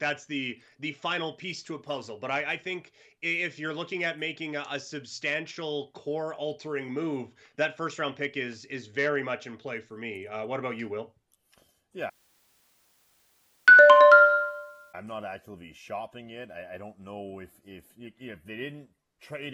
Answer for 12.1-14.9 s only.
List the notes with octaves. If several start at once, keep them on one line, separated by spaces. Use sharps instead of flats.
F#6
D5
C6
D5
F6